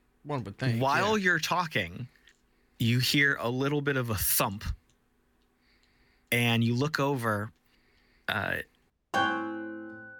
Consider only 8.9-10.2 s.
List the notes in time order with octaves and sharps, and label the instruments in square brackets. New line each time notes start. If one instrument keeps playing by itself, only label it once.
[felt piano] A2 G#5 F#6 [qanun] C4 C5 [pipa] C#5 G5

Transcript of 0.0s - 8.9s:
One would think. While yeah. you're talking, you hear a little bit of a thump, and you look over. Uh,